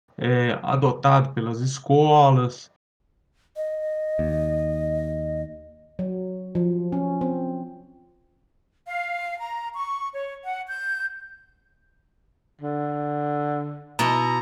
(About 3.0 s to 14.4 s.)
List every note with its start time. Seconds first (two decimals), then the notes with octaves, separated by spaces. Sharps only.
3.56 D#5
4.19 D#2
5.99 F#3
6.55 F3
6.92 C#4
7.21 C4
8.87 F5
9.39 A#5
9.75 C#6
10.13 C#5
10.44 F#5
10.66 G6
12.61 D3
13.99 B2 E4 A#5